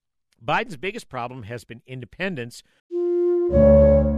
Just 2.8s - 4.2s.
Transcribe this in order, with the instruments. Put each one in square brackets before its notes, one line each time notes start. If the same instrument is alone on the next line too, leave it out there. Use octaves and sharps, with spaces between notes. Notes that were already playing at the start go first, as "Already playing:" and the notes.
[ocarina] F4
[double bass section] D2 [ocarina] C#5